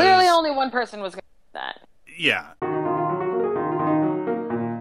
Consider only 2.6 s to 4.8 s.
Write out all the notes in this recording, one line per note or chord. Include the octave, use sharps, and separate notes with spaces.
D#3 F#4
D#4
D#3 F4
F4
F#3
F#4
A#3
A#4
G#4
D#3 F4
F4
D#3
D#4
F#3
A#3
A#2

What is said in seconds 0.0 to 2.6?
clearly only one person was going to that. yeah,